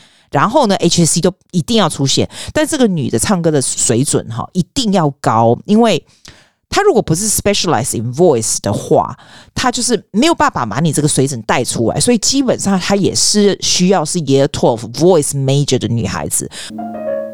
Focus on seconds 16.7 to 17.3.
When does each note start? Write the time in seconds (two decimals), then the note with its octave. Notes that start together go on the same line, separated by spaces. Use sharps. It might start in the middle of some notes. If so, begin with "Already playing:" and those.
Already playing: A2 A3 D#4
16.78 F5
16.94 D#5
17.06 C#5